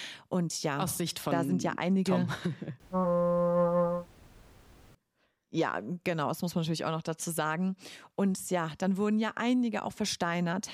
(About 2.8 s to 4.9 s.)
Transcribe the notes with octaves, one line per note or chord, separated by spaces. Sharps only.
F#3
F3